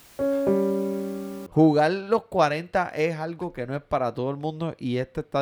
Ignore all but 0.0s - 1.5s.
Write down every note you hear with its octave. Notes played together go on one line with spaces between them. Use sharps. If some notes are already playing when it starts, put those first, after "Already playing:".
C#4
G3